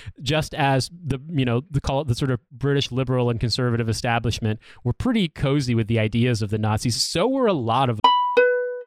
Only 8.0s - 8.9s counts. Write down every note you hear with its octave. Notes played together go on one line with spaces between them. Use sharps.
B5
B4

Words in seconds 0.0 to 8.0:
just as the you know the call it the sort of British liberal and conservative establishment were pretty cozy with the ideas of the Nazis, so were a lot of